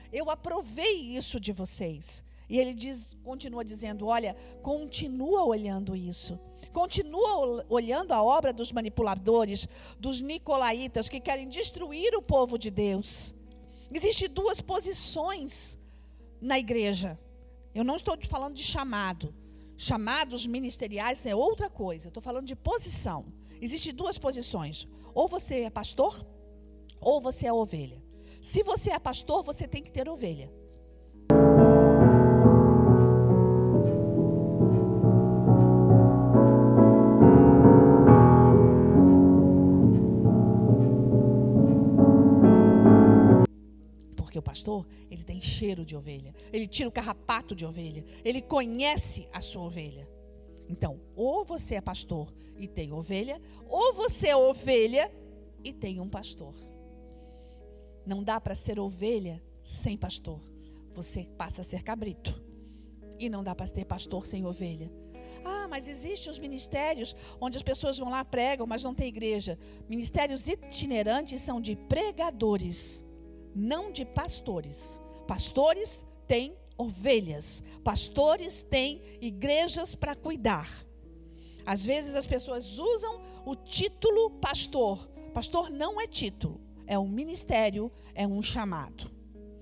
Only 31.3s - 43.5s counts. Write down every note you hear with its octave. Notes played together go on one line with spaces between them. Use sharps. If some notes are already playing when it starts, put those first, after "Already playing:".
Already playing: D2 C#3 E3 A3 D4
D2 C#3 E3 A3 D4
E2 B2 A3
E2 B2 A3
B2 F#3 B3 F#4 A4
B2 F#3 B3 F#4 A4
A2 E3 G#3 D4
A2 E3 G#3 D4
B1 A2 F#3
B1 A2 F#3
B1 B2 F#3 C#4 F#4
B1 B2 F#3 C#4 F#4
B2 A3 C#4 E4
B2 A3 C#4 E4
E1 D2 C#3 F#3 B3
E1 D2 C#3 F#3 B3
E2 B2 G#3
E2 B2 G#3
F#1 F#2 C#3 F#3 C#4
F#1 F#2 C#3 F#3 C#4
B1 A2 F#3 A3
B1 A2 F#3 A3
C#2 B2 G#3 D4
C#2 B2 G#3 D4
G#1 F#2 D3 A3 C#4
G#1 F#2 D3 A3 C#4
A1 G#2 F#3 A3
A1 G#2 F#3 A3
B2 F#3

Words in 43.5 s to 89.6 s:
Porque o pastor, ele tem cheiro de ovelha. Ele tira o carrapato de ovelha. Ele conhece a sua ovelha. Então, ou você é pastor e tem ovelha, ou você é ovelha e tem um pastor. Não dá para ser ovelha sem pastor. Você passa a ser cabrito. E não dá para ter pastor sem ovelha. Ah, mas existem os ministérios onde as pessoas vão lá pregam, mas não tem igreja. Ministérios itinerantes são de pregadores, não de pastores. Pastores têm ovelhas, pastores têm igrejas para cuidar. Às vezes as pessoas usam o título pastor. Pastor não é título, é um ministério, é um chamado.